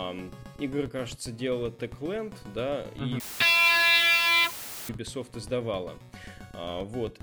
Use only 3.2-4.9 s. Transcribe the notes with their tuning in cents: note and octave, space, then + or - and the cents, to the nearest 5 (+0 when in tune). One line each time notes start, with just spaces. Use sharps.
E4 +45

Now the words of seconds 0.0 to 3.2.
Игры, кажется, делала Techland, да, и.